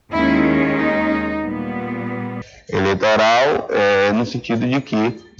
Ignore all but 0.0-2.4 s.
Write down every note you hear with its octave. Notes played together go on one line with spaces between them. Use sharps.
D#2 D#3 G#3 C#4 E4
D#4
A#2 G3 B3